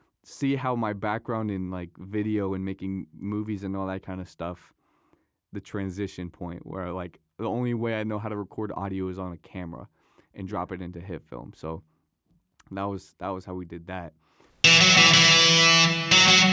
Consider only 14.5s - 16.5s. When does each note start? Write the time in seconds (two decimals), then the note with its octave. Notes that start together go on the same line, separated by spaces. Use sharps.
14.65 E3
14.81 F#3
14.97 E3
15.14 E3
16.12 F#3
16.28 F#3